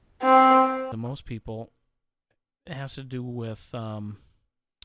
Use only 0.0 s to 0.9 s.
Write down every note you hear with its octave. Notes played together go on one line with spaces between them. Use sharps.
C4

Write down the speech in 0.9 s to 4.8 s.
of most people has to do with um,